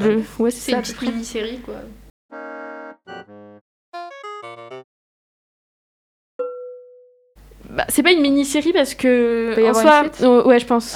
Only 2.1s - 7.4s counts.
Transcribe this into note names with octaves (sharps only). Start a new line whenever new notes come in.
A#3 C#4 D#4
F2 A#2 F#3 G4 F#6
G#2
F4
C#5
G#4
A#2
A#2
C3
B4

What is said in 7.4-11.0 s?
Bah, c'est pas une mini-série parce que. Il peut y en avoir soi, une suite euh, ouais, je pense.